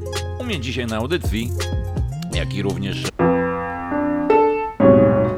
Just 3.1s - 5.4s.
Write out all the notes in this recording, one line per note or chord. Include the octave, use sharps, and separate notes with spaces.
F2 B4
D4
A4
D#1 B1 G#2 C3 C#5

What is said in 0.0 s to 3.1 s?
u mnie dzisiaj na audycji, jak i również